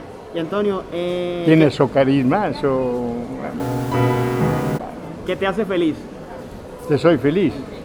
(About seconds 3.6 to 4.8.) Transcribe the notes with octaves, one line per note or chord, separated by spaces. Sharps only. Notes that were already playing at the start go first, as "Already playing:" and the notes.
Already playing: C#2 B2 A#3
C#2 B2 A#3 B5
D#2 C#3 G#3 B3